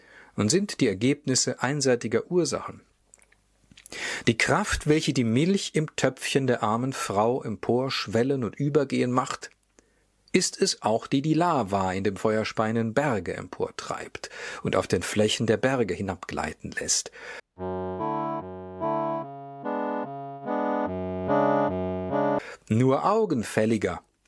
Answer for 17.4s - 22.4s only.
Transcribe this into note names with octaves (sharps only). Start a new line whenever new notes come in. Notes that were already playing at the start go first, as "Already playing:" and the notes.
F#2
D3 A3 E4
F#2
D3 A3 E4
C#3
G#3 B3 D4
C#3
G#3 B3 D4
F#2
C#3 G#3 D4
F#2
C#3 G#3 D4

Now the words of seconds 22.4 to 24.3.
Nur augenfälliger